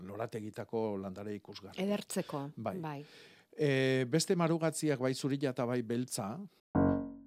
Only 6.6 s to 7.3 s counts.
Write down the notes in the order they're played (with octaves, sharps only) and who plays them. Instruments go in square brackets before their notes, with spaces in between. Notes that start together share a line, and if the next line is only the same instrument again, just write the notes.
[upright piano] F#1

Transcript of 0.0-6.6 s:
lorategitako landare ikusgarri. Edertzeko, Bai. bai. E, beste marugatziak bai zurila eta bai beltza,